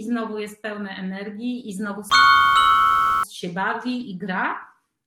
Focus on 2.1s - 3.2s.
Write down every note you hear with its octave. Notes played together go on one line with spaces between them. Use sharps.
C#6 D#6 F6 F#6 C#7 G7
E6 F#7